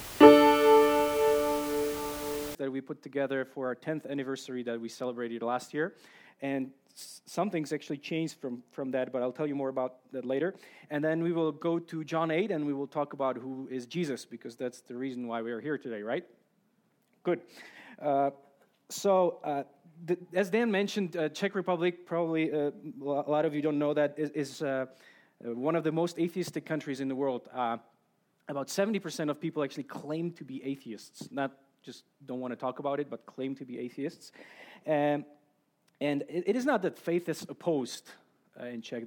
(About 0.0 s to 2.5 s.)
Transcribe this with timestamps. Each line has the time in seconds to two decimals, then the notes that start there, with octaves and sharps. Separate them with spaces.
0.20 D4 A4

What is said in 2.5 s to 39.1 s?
that we put together for our 10th anniversary that we celebrated last year. And some things actually changed from, from that, but I'll tell you more about that later. And then we will go to John 8 and we will talk about who is Jesus, because that's the reason why we are here today, right? Good. Uh, so, uh, the, as Dan mentioned, uh, Czech Republic, probably uh, a lot of you don't know that, is, is uh, one of the most atheistic countries in the world. Uh, about 70% of people actually claim to be atheists, not just don't want to talk about it, but claim to be atheists. And and it, is not that faith is opposed uh, in Czech,